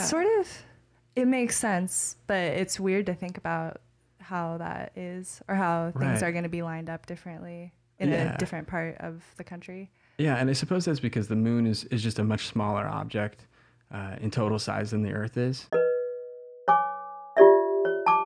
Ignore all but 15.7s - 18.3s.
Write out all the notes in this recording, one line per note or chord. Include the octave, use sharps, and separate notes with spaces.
B4 D#5
C#5 G#5 D6
F4 G4 D5 E5
C#5
A5 D6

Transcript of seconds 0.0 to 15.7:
It's sort of it makes sense, but it's weird to think about how that is or how things Right. are going to be lined up differently in Yeah. a different part of the country. Yeah, and I suppose that's because the moon is, is just a much smaller object uh, in total size than the Earth is.